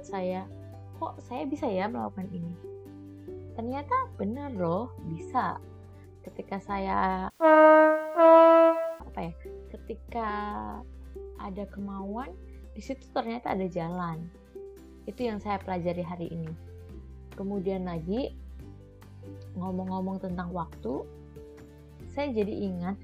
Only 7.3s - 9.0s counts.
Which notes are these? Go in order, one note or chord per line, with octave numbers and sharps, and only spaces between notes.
D#4
E4